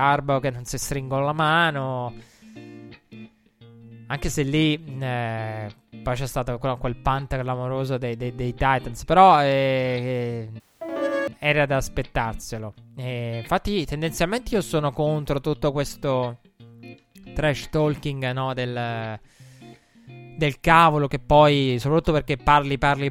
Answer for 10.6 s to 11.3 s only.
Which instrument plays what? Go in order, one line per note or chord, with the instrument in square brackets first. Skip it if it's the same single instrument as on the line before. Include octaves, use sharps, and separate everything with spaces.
[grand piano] E4
C#4
[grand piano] D4 [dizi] C#5
[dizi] C#5